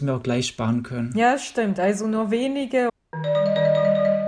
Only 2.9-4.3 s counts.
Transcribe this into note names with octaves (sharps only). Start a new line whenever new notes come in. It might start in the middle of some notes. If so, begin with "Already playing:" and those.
D#3
D5
G3 D5
D#5
D#3 D5
D#5
G3 D5
D#5
G3 D5
D#5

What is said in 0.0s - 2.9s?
mir auch gleich sparen können. Ja, stimmt. Also nur wenige